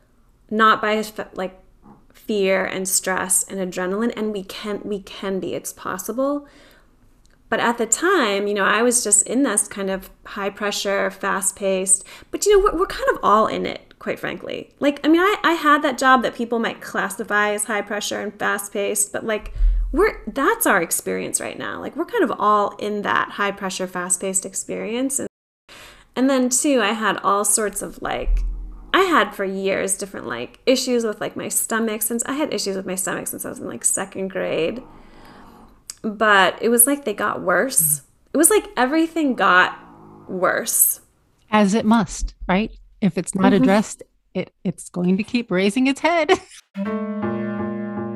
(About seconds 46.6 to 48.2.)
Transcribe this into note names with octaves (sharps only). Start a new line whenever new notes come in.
G3
G#3 A3
A#2
A#2
A#2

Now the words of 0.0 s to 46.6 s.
not by like fear and stress and adrenaline and we can we can be it's possible but at the time, you know, I was just in this kind of high pressure, fast paced, but you know, we're, we're kind of all in it, quite frankly. Like, I mean, I, I had that job that people might classify as high pressure and fast paced, but like, we're that's our experience right now. Like, we're kind of all in that high pressure, fast paced experience. And, and then, too, I had all sorts of like, I had for years different like issues with like my stomach since I had issues with my stomach since I was in like second grade but it was like they got worse. It was like everything got worse. As it must, right? If it's not mm-hmm. addressed, it, it's going to keep raising its head.